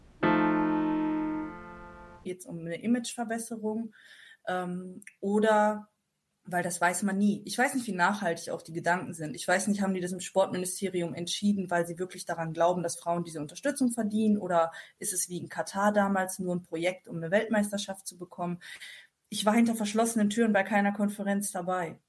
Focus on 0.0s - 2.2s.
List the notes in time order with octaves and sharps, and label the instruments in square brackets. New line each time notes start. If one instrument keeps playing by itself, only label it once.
[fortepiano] F3 A3 [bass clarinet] D#4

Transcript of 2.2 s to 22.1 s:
Geht es um eine Imageverbesserung? Ähm, oder weil das weiß man nie. Ich weiß nicht, wie nachhaltig auch die Gedanken sind. Ich weiß nicht, haben die das im Sportministerium entschieden, weil sie wirklich daran glauben, dass Frauen diese Unterstützung verdienen oder ist es wie in Katar damals nur ein Projekt, um eine Weltmeisterschaft zu bekommen? Ich war hinter verschlossenen Türen bei keiner Konferenz dabei.